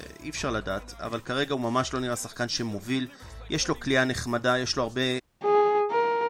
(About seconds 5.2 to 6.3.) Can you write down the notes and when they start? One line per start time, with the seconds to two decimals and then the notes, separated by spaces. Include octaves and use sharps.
5.44 G#4
5.91 A#4